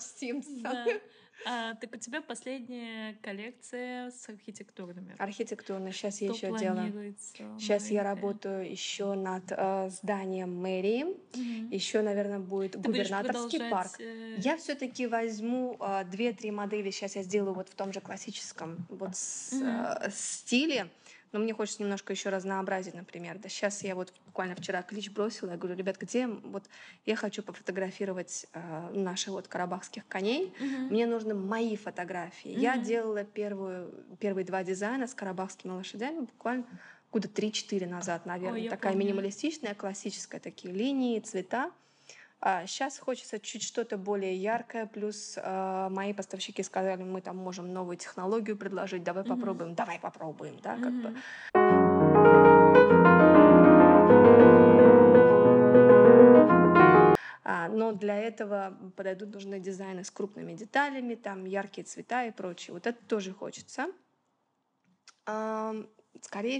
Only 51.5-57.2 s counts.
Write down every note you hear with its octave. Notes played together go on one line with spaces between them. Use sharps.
G#3 F#4
F#2
F#2
D#3
G#3 G#4
A#4
F#2 G#4
F#2 A#4
D#3
G#3 B4
F2 A#4
F2 F4
F3 D#4
G#3 D4
F2
F2 D#4
F3
G#3 D#4
G#2 B3
G#2 A#3
F3 B3
G#3
G#2
B3
G#2 A#3
F3
B2 B3
G#3
B2
G#3
B2 B3
G#3 B3
B2 A#3
G#3 B3
G#3 D#4
F2 F4
F2 F4
F4
D#3 F#4
G#3 G#4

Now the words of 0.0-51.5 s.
Симпсон. А, так у тебя последняя коллекция с архитектурными. Архитектурная. Сейчас я еще делаю. Сейчас я работаю еще над э, зданием мэрии. Угу. Еще, наверное, будет Ты губернаторский парк. Э... Я все-таки возьму э, две-три модели. Сейчас я сделаю вот в том же классическом вот с, угу. э, стиле но мне хочется немножко еще разнообразить, например. Да сейчас я вот буквально вчера клич бросила, я говорю, ребят, где вот я хочу пофотографировать э, наших вот карабахских коней, mm-hmm. мне нужны мои фотографии. Mm-hmm. Я делала первую, первые два дизайна с карабахскими лошадями буквально года 3-4 назад, наверное. Ой, Такая помню. минималистичная, классическая, такие линии, цвета. А сейчас хочется чуть что-то более яркое, плюс э, мои поставщики сказали, мы там можем новую технологию предложить, давай mm-hmm. попробуем, давай попробуем, да, как mm-hmm. бы.